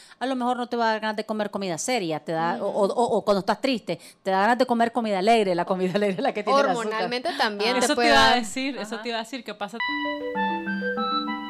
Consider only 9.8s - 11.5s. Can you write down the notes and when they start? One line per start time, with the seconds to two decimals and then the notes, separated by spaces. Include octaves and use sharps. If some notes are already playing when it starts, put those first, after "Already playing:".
Already playing: B5
9.88 D4
10.05 D5
10.20 B4
10.35 G3 A5
10.50 E4
10.66 G3 G6
10.81 B4
10.97 A3 E6
11.12 D4
11.27 A3 B5